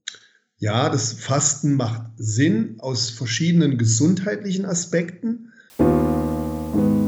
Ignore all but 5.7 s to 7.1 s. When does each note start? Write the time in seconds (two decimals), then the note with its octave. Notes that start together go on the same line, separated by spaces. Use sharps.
5.79 D#2 D#3 B3 F4
6.73 G#2 D#3 B3